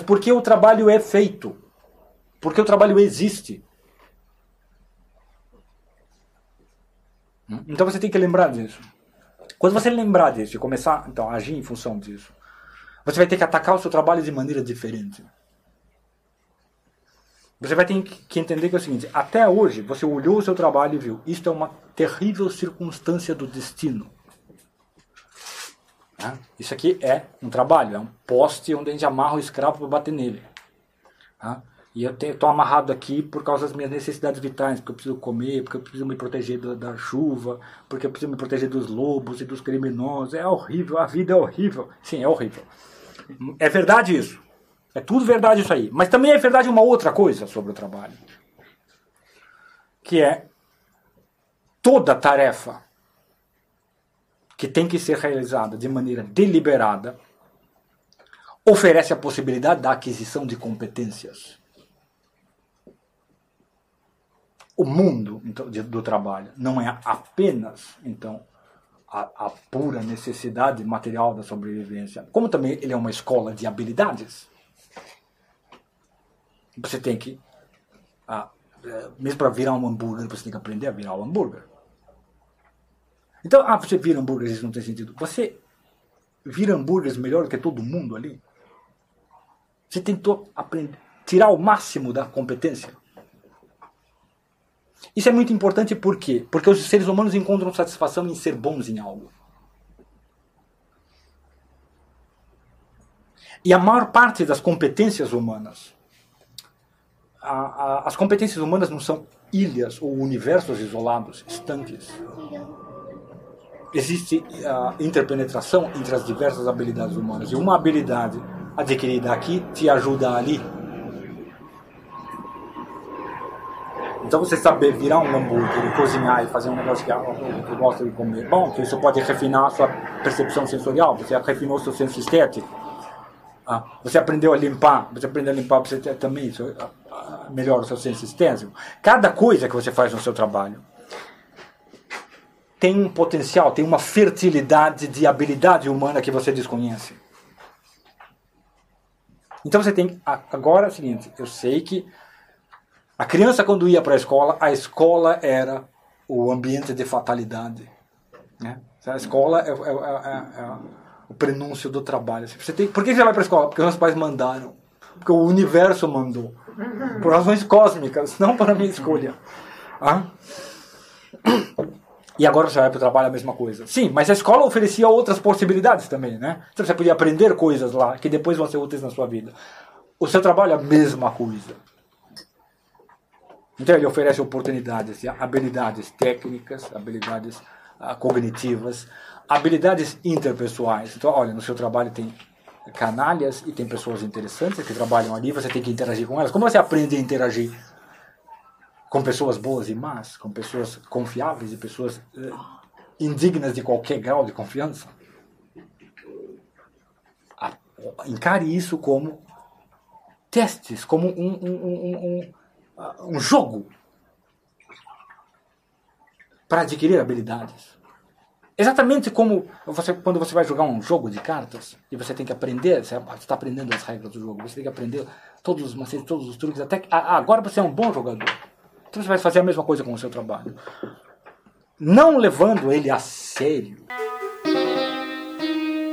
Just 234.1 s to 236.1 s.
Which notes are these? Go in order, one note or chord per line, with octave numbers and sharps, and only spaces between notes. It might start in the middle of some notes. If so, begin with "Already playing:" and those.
Already playing: B3
A4
G4
D#4 F#4
C4
B3
C4
D#4 E4